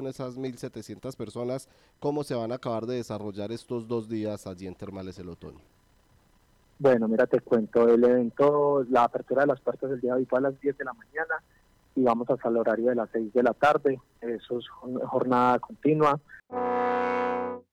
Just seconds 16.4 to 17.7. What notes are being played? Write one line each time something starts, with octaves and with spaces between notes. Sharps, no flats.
F#2 B3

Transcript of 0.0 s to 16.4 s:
en esas 1.700 personas, ¿cómo se van a acabar de desarrollar estos dos días allí en Termales el Otoño? Bueno, mira, te cuento, el evento, la apertura de las puertas del día de hoy fue a las 10 de la mañana y vamos hasta el horario de las 6 de la tarde, eso es jornada continua,